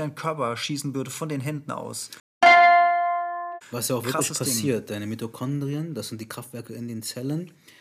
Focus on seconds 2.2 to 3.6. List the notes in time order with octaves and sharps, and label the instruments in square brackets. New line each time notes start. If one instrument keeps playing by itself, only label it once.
[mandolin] F4 C6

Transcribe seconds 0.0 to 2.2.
deinen Körper schießen würde von den Händen aus.